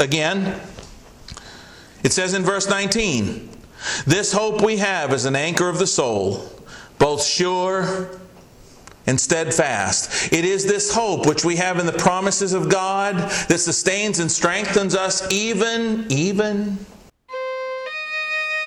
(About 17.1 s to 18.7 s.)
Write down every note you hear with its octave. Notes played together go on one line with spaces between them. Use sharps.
C5
D#5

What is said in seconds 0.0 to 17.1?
again. It says in verse 19, This hope we have is an anchor of the soul both sure and steadfast. It is this hope which we have in the promises of God that sustains and strengthens us even, even,